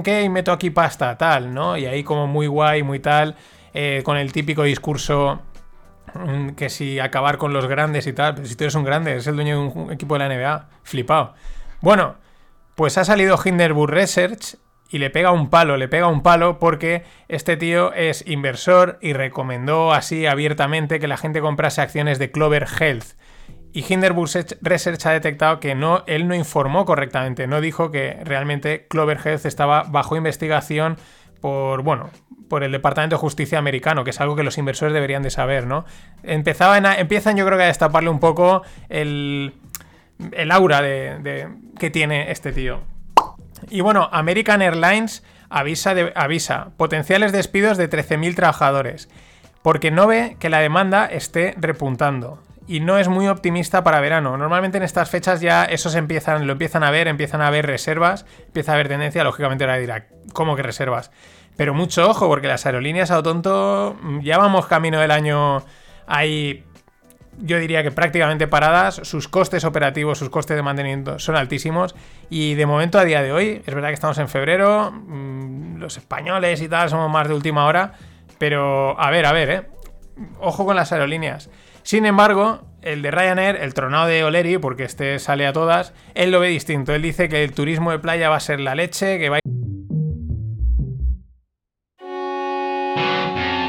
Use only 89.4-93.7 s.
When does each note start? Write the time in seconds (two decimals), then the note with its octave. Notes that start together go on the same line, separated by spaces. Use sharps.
89.46 B2
89.63 G2
89.90 D#3
90.10 D#2
90.30 A2
90.59 A#1
90.79 C3
91.00 B1
92.02 C#4 F#4
92.97 E3 F#3
93.35 F2